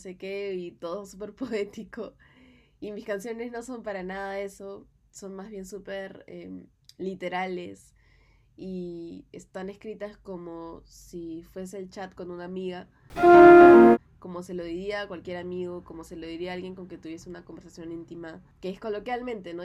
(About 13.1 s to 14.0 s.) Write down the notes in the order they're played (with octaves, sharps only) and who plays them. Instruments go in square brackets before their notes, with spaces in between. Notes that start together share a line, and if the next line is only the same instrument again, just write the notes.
[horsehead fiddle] F4
[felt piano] D#4
C#4
A#3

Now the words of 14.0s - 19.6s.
como se lo diría a cualquier amigo, como se lo diría a alguien con que tuviese una conversación íntima, que es coloquialmente, ¿no?